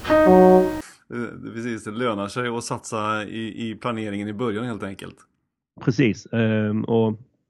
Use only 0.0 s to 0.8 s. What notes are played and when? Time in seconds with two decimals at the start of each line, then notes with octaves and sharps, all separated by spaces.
0.10 D#4
0.26 F#3 D#4